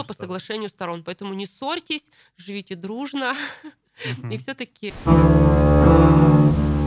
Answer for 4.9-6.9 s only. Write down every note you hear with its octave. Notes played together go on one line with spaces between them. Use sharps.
D2 E3
D3
E3
D2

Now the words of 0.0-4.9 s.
сторон. по соглашению сторон. Поэтому не ссорьтесь, живите дружно. И все-таки